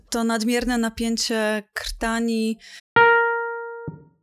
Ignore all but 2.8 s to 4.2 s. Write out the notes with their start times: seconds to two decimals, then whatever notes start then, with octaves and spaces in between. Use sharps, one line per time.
2.96 A#4